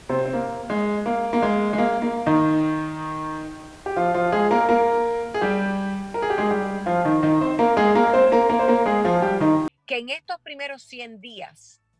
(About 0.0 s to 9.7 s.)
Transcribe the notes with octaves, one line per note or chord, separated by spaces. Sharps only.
C3 C4
C4
A#3
G#3
A#3
A#3
G#3
G#3
A#3
A#3
D#3 D#4
G4
F3 F4
F3 F4
G#3 G#4
A#3 A#4
A#3 A#4
G#4
G3 G4
A#4
G#4
G4
G#3 G#4
G3 G4
F3 F4
D#3 D#4
D#3 D#4
C4 C5
A#3 A#4
G#3 G#4
A#3 A#4
C4 C5
A#3 A#4
A#3 A#4
C5
A#3 A#4
G#3 G#4
F3 F4
G3 G4
D#3 D#4